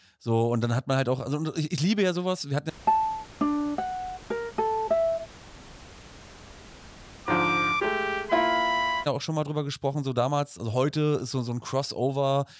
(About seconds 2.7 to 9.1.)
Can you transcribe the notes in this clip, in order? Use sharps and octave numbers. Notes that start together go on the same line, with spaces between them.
A5
D4
F#5
A#4
A4
E5
G#2 D3 F3 D6
G#3 A3 G4
A#3 E4 F4 B5